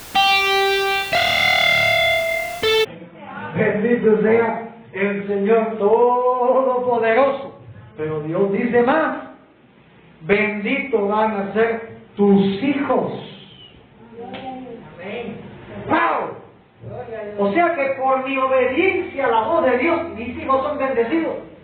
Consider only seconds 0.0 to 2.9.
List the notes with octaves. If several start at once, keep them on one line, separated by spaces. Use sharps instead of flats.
G4
E5 F5
A4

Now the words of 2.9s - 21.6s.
Bendito sea el Señor Todopoderoso. Pero Dios dice más. Bendito van a ser tus hijos. ¡Wow! O sea que por mi obediencia a la voz de Dios, mis hijos son bendecidos.